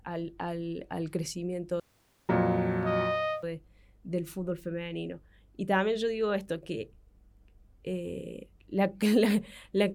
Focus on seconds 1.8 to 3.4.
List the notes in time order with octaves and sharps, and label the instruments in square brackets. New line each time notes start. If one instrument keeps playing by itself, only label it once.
[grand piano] F2 A#2 F#3
[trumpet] D#5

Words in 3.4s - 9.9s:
de- del fútbol femenino. Y también yo digo esto, que eh, la, la-